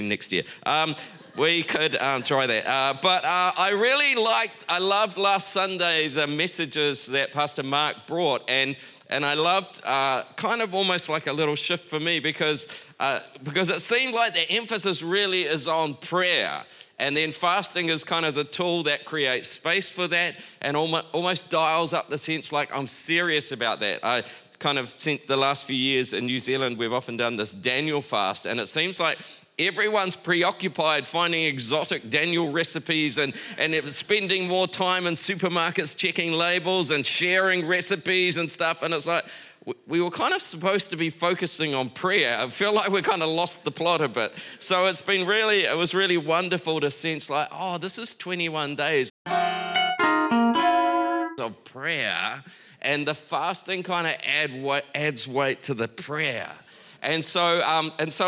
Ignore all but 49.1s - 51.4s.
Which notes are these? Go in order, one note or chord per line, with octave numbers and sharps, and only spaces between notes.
F3 G#3 F#4
F#5
D#4 F4 G#4
A#3
C#4 E4 F4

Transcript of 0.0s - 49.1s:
next year. Um, we could um, try that. Uh, but uh, I really liked, I loved last Sunday the messages that Pastor Mark brought. And and I loved uh, kind of almost like a little shift for me because, uh, because it seemed like the emphasis really is on prayer. And then fasting is kind of the tool that creates space for that and almost, almost dials up the sense like I'm serious about that. I kind of spent the last few years in New Zealand, we've often done this Daniel fast, and it seems like Everyone's preoccupied finding exotic Daniel recipes and, and spending more time in supermarkets checking labels and sharing recipes and stuff. And it's like, we were kind of supposed to be focusing on prayer. I feel like we kind of lost the plot a bit. So it's been really, it was really wonderful to sense like, oh, this is 21 days